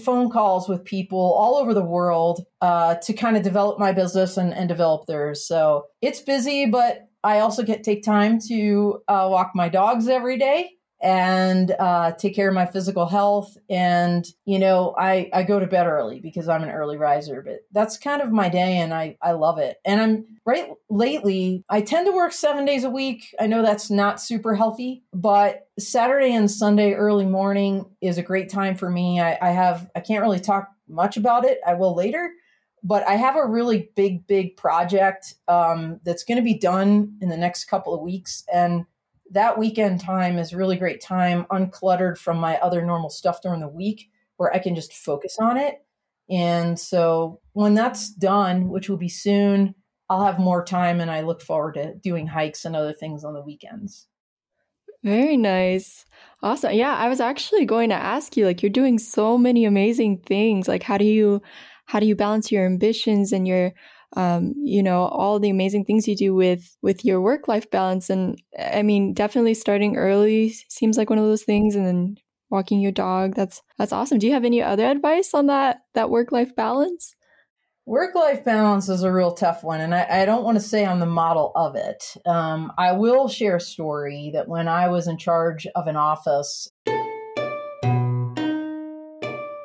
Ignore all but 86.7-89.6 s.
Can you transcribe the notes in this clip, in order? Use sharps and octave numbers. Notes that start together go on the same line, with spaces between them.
A4
D5
B2
D#4
D5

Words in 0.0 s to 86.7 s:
phone calls with people all over the world uh, to kind of develop my business and, and develop theirs. So it's busy, but I also get take time to uh, walk my dogs every day and uh, take care of my physical health. And, you know, I, I go to bed early because I'm an early riser, but that's kind of my day and I, I love it. And I'm right lately, I tend to work seven days a week. I know that's not super healthy, but Saturday and Sunday early morning is a great time for me. I, I have, I can't really talk much about it. I will later but I have a really big, big project um, that's going to be done in the next couple of weeks. And that weekend time is really great time, uncluttered from my other normal stuff during the week, where I can just focus on it. And so when that's done, which will be soon, I'll have more time and I look forward to doing hikes and other things on the weekends. Very nice. Awesome. Yeah, I was actually going to ask you like you're doing so many amazing things. Like how do you how do you balance your ambitions and your um, you know, all the amazing things you do with with your work life balance. And I mean, definitely starting early seems like one of those things, and then walking your dog. That's that's awesome. Do you have any other advice on that that work life balance? Work life balance is a real tough one, and I, I don't want to say I'm the model of it. Um, I will share a story that when I was in charge of an office,